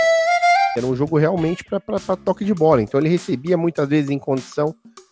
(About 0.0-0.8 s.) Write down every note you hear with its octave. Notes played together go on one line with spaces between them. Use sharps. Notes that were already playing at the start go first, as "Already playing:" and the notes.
Already playing: E5
F5
F5
G5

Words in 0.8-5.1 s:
Era um jogo realmente para toque de bola. Então ele recebia muitas vezes em condição